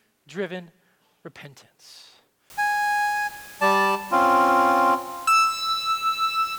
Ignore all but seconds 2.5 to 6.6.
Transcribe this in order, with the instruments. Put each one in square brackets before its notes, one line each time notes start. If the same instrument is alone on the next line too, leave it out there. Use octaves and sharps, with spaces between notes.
[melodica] G#5
G3 D5 A5
C4 C#4 F4
[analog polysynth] E6